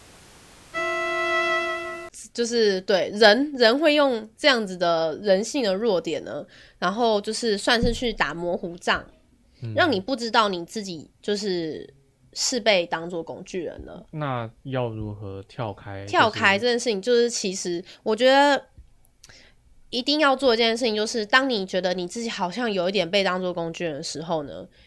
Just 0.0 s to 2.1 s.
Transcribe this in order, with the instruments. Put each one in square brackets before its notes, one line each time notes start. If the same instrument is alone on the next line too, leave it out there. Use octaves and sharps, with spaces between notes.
[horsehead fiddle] F4 E5